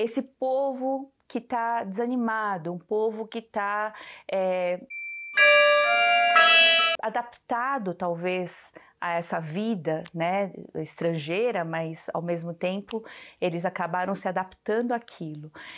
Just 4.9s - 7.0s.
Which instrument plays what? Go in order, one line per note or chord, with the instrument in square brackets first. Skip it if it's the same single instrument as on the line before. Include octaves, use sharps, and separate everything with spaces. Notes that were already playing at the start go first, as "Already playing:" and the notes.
Already playing: [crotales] D7
[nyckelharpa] D5 [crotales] G#6 B6 D7 F7
[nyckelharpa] F5
[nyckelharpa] E5 [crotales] E6 G#6 B6 E7